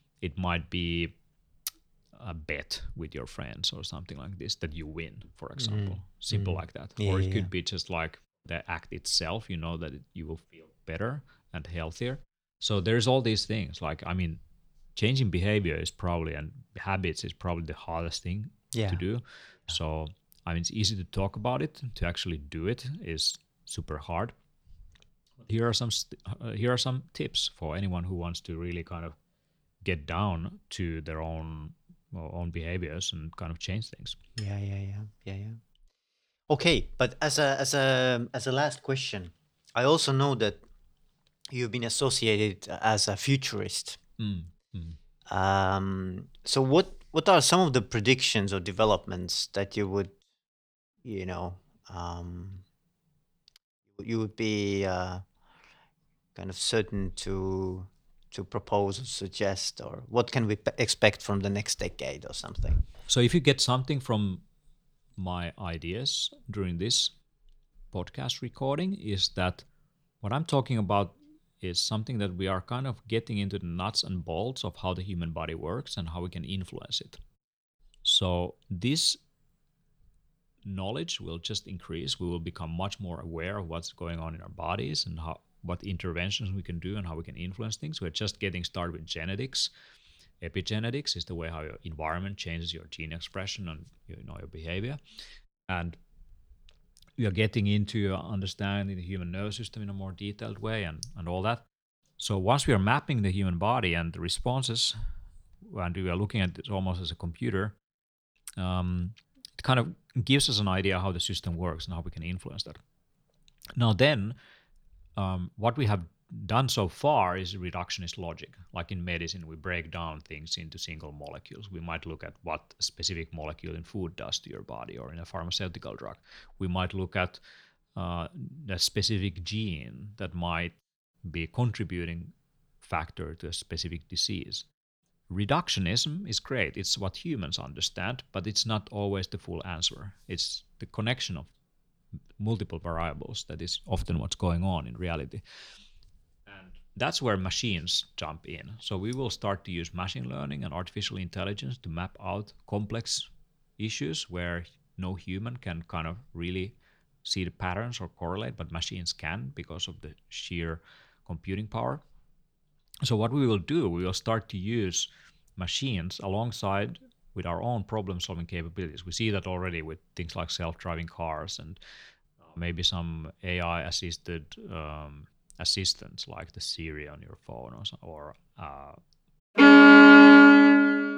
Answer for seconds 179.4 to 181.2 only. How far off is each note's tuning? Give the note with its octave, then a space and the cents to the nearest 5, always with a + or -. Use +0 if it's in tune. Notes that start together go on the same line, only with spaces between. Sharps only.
G#3 +0 C#4 +40